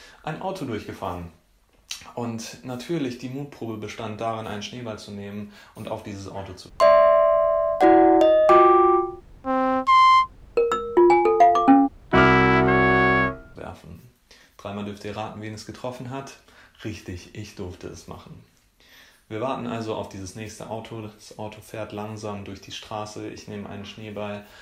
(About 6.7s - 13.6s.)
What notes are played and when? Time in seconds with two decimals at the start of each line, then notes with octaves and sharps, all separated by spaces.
6.80 D5 E5 C6
7.81 E4 F#4 D5 F#5
8.21 D#5
8.49 F4 F#4 G5 D6
9.46 C4
9.88 C6
10.57 A#4
10.72 E6
10.97 F4
11.10 G#5
11.25 A4
11.40 F5
11.55 D6
11.68 C#4
12.13 C2 E4 F#4 D6 F6
12.68 C#5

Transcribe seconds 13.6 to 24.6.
werfen. Dreimal dürft ihr raten, wen es getroffen hat. Richtig, ich durfte es machen. Wir warten also auf dieses nächste Auto. Das Auto fährt langsam durch die Straße. Ich nehme einen Schneeball,